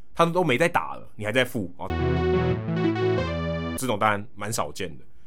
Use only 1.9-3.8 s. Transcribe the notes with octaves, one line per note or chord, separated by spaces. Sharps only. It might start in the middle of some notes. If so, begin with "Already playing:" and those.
Already playing: E2 F#4
C3 E3
E2 F#4
B2 F#3
A2
E3
F#4
A2 E4
F#4
E3
F#4
E2 C5
D5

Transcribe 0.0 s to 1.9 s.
他们都没在打了，你还在付哦？